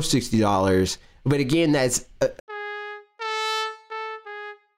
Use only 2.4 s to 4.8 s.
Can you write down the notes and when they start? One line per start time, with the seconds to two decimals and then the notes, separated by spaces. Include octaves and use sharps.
2.49 G#4
3.20 A4
3.91 A4
4.26 G#4